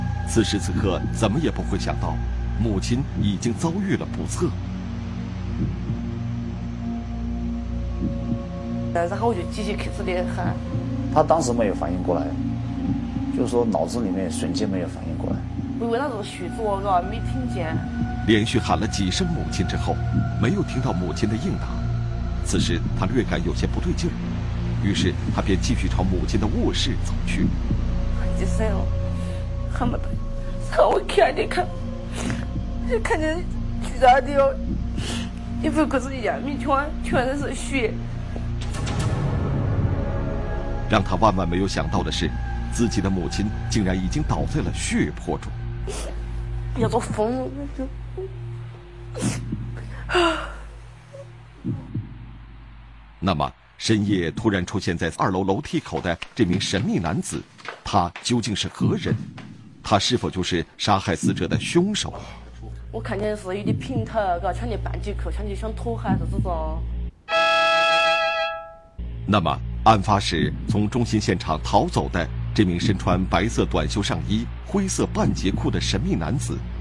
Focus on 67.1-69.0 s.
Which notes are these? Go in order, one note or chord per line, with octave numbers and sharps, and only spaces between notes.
E5 G#5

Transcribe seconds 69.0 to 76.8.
那么，案发时从中心现场逃走的这名身穿白色短袖上衣、灰色半截裤的神秘男子，